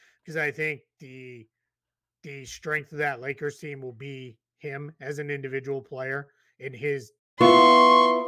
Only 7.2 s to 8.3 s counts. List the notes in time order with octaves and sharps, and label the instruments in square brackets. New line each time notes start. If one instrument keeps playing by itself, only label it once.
[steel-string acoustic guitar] B3 E4 F4 [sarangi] C6 [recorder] C#6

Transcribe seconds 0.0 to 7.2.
because I think the the strength of that Lakers team will be him as an individual player and his